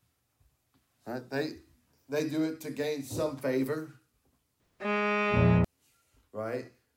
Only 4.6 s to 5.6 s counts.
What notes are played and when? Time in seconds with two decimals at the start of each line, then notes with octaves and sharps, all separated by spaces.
4.82 G#3
5.32 A#1 E2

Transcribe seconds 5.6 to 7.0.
right?